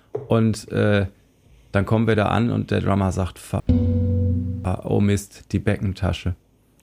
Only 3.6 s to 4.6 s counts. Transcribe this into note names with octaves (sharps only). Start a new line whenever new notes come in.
F#2 A#2 B3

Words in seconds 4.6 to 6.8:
oh Mist, die Beckentasche.